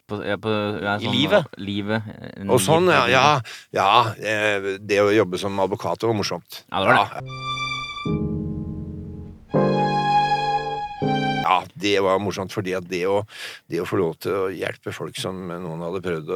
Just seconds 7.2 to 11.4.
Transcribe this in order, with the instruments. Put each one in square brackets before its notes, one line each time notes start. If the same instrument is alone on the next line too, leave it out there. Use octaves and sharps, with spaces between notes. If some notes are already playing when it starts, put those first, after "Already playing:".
Already playing: [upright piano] C3 C4
[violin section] D6
[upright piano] F1 D#2 D3 G#3
[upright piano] D3 G3 A#3 F4 C5 [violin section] G#5
[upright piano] D3 G#3 C4 [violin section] G5